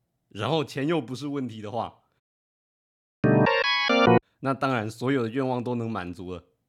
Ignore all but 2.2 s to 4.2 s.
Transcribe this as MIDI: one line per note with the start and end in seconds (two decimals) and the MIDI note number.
3.24 3.45 47
3.24 3.45 50
3.24 3.45 55
3.24 3.45 57
3.24 3.45 63
3.46 3.62 70
3.46 3.62 72
3.46 3.62 73
3.46 3.62 81
3.46 3.62 82
3.64 3.88 80
3.64 3.88 83
3.64 3.88 85
3.64 3.88 92
3.89 4.05 58
3.89 4.05 60
3.89 4.05 74
3.89 4.05 86
3.89 4.05 89
4.07 4.17 46
4.07 4.17 53
4.07 4.17 58
4.07 4.17 66
4.07 4.17 71